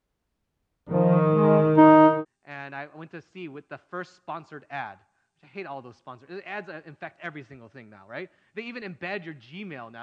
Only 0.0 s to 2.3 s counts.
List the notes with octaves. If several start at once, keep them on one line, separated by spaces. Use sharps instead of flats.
D#3 F3
G#3
D#4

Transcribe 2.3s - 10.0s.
and I went to see with the first sponsored ad. Which I hate all those sponsored ads. Uh, infect every single thing now, right? They even embed your Gmail now.